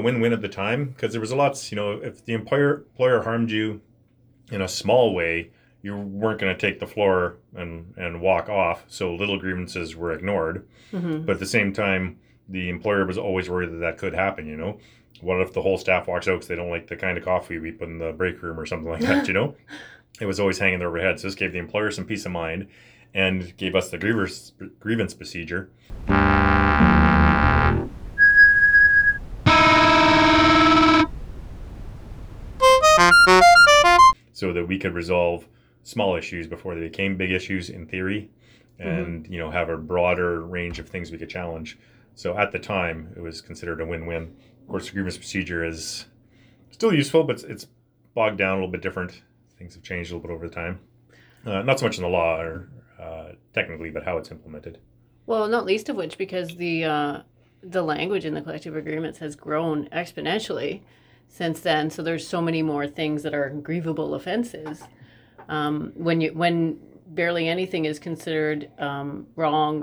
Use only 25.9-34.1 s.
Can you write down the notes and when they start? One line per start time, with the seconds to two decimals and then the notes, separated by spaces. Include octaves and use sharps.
26.09 D2 G2
26.80 D#2 F#3 A#3
27.42 E1
28.19 G#6
29.47 D#4 E4
32.62 C5
32.82 D#5
32.98 F3
33.11 F6
33.27 F#3
33.41 F5
33.55 F6
33.67 D5
33.84 F4
33.98 C6